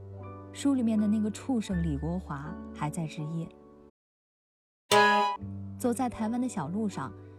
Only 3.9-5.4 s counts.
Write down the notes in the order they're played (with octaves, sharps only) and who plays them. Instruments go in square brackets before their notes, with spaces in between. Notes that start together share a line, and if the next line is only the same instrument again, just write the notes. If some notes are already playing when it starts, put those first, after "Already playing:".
[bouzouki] G#3 [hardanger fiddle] G#5 B5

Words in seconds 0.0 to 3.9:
书里面的那个畜生李国华还在职业。